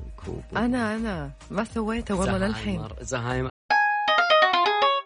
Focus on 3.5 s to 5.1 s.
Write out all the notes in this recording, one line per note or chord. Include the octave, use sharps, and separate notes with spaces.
G#5
D#5
F5
D#5
F#4
F4
G#4
C#5